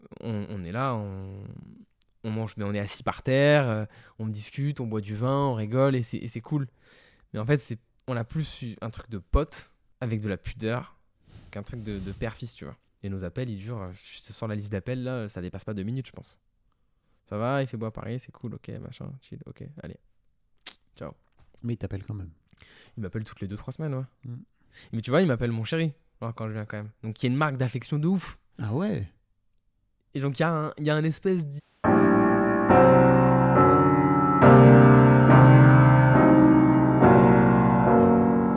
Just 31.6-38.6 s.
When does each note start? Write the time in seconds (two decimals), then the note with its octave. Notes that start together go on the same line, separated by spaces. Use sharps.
31.84 A#1 A2 G3
32.69 C2 C3 F#3 C4 F#4
33.55 F#2 D3 F#3
34.42 D2 C3 G3 A#3 D4
35.28 D2 C3 D#3 G3
36.14 C2 C3 F#3 A3 D#4
37.01 C2 A#2 F#3 A#3 F#4
37.86 G1 F#2 F#3 A#3